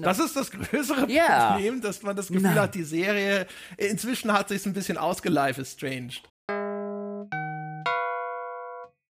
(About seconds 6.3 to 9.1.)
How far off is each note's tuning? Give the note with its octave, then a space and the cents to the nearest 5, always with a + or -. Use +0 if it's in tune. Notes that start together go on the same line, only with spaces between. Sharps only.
G#3 -35 E5 +0
D#3 +0 F#5 +45
B4 +0 F5 -15 C#6 +0